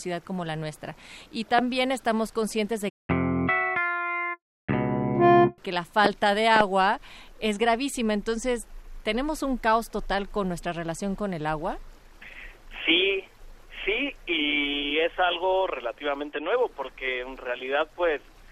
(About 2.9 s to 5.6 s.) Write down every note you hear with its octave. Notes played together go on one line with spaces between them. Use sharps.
F2 C3
F#4 E5
F4
C#2 B2
F4